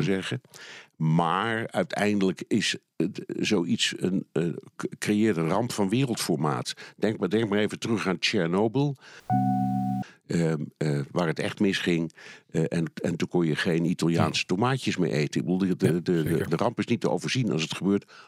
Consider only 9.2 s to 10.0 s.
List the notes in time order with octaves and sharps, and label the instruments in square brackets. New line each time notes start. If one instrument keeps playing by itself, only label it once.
[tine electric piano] B2 G3 C4 F#5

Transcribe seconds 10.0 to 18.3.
Uh, uh, waar het echt misging. Uh, en, en toen kon je geen Italiaanse tomaatjes meer eten. Ik bedoel, de, de, de, de, ramp is niet te overzien als het gebeurt.